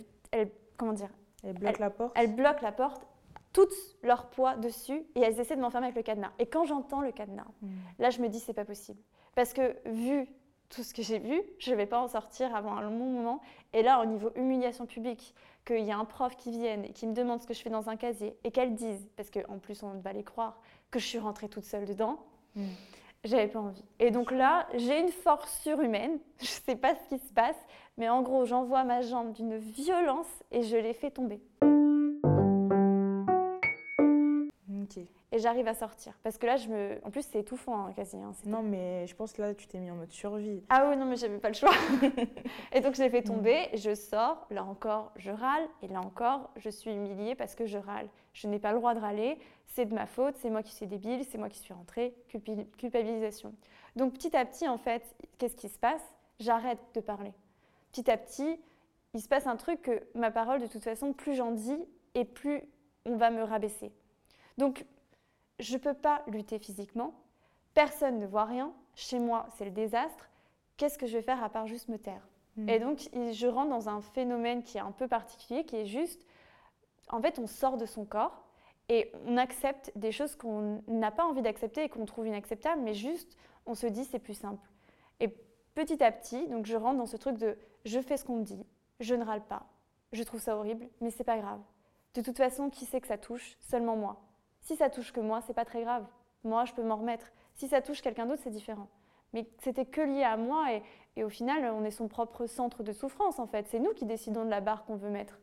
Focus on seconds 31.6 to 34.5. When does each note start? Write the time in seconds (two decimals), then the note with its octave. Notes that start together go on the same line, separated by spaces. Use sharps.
31.62 D4
32.24 G1
32.37 G3
32.70 G3
33.28 F#4
33.63 C#7
33.99 D4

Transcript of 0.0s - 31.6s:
elles, comment dire Elles bloquent la porte Elles bloquent la porte, tout leur poids dessus, et elles essaient de m'enfermer avec le cadenas. Et quand j'entends le cadenas, là, je me dis, c'est pas possible. Parce que vu tout ce que j'ai vu, je ne vais pas en sortir avant un long moment. Et là, au niveau humiliation publique, qu'il y a un prof qui vienne et qui me demande ce que je fais dans un casier et qu'elle dise, parce qu'en plus on va les croire, que je suis rentrée toute seule dedans, mm. j'avais pas envie. Et donc là, j'ai une force surhumaine, je ne sais pas ce qui se passe, mais en gros, j'envoie ma jambe d'une violence et je l'ai fait tomber.